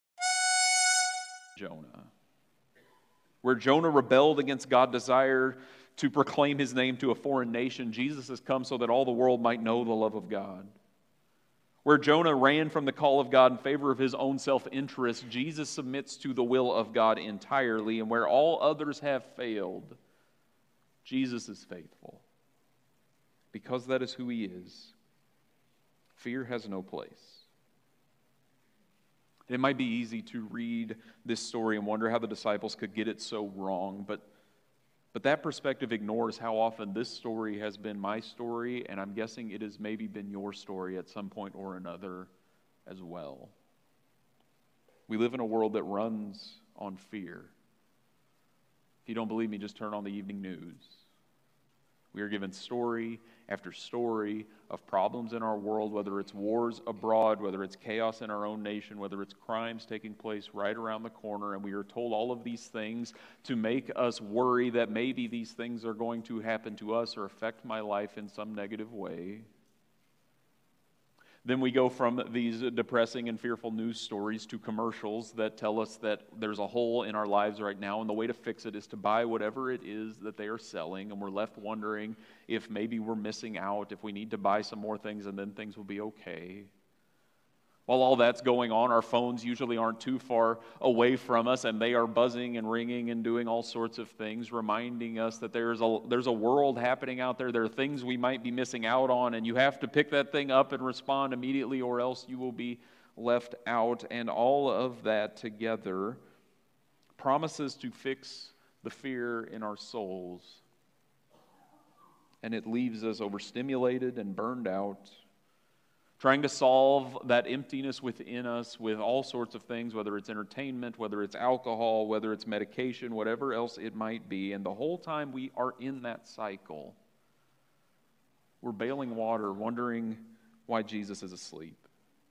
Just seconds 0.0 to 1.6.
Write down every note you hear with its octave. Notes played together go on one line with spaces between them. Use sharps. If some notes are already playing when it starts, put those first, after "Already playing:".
F#5